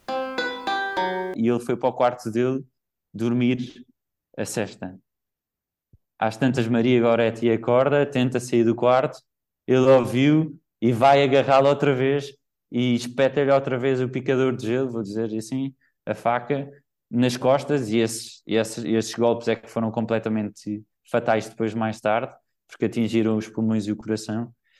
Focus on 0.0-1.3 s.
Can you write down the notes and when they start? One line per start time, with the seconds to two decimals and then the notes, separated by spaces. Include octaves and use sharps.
0.08 C4
0.38 B4
0.67 G4
0.97 F#3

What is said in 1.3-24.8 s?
e ele foi para o quarto dele dormir a cesta. Às tantas, Maria Goretti acorda, tenta sair do quarto, ele ouviu e vai agarrá-la outra vez e espeta-lhe outra vez o picador de gelo, vou dizer assim, a faca, nas costas, e esses, esses, esses golpes é que foram completamente fatais depois, mais tarde, porque atingiram os pulmões e o coração.